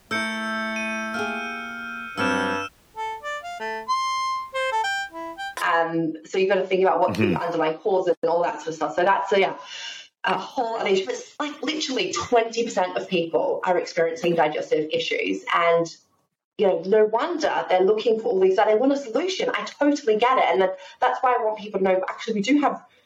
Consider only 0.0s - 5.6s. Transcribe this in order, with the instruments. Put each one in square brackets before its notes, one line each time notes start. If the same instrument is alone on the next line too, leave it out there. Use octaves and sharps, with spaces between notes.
[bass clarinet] A3 [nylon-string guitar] E4 A#4 [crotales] E6 G6 C#7
[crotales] D#7
[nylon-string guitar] A#3 G4 G#4 [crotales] F6
[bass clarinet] G2 [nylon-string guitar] F#3 G3 C4 [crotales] E6 F6 E7
[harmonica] A4
D5
F5
A3
C6
C5
A4
G5
E4
G5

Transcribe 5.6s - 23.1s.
Um, so you've got to think about what Mm-hmm. the underlying causes and all that sort of stuff. So that's, so yeah, a whole other issue. It's like literally 20% of people are experiencing digestive issues. And, you know, no wonder they're looking for all these, they want a solution. I totally get it. And that, that's why I want people to know, actually, we do have